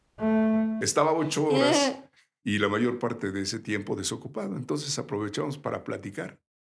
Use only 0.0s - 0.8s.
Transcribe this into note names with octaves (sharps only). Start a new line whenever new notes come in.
A3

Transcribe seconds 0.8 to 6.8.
Estaba ocho horas y la mayor parte de ese tiempo desocupado. Entonces aprovechamos para platicar.